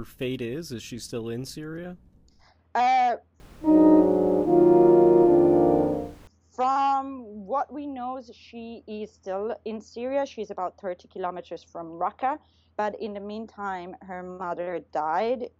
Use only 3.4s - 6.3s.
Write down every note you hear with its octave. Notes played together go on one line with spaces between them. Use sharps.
G#2 F#3 D4 D#4
D#3 F#3 A#3 D#4 F4
F2 D#3 A#3 D4